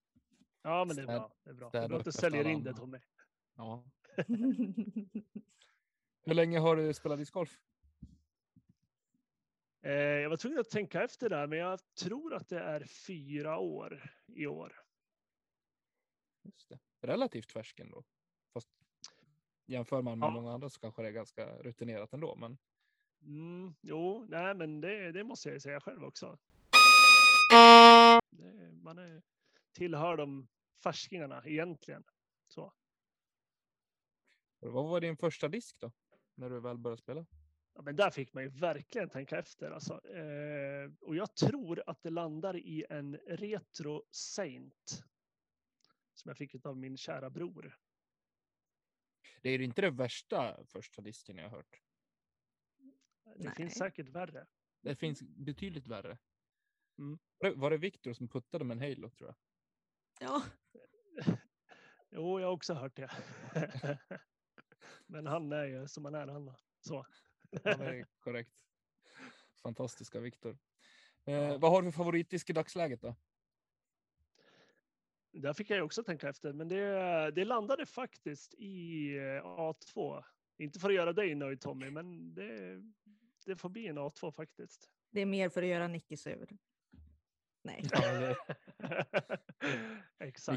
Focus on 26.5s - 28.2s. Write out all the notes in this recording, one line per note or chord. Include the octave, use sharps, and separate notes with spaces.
D#6
A#3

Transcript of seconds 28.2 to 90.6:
Det, man är, tillhör de färskingarna egentligen. Så. vad var din första disk då? När du väl började spela? Ja, men där fick man ju verkligen tänka efter. Alltså. Eh, och jag tror att det landar i en Retro Saint. Som jag fick av min kära bror. Det är inte det värsta första disken jag har hört. Det Nej. finns säkert värre. Det finns betydligt värre. Mm. Var det- Var det Viktor som puttade med en Halo tror jag? Ja, Jo, jag har också hört det. men han är ju som han är, han. Så. Det är korrekt. Fantastiska Viktor. Eh. Vad har du för favoritdisk i dagsläget då? Där fick jag också tänka efter, men det, det landade faktiskt i eh, A2. Inte för att göra dig nöjd Tommy, men det, det får bli en A2 faktiskt. det är mer för att göra Nicky sur. Nej. Ja, det- Exakt.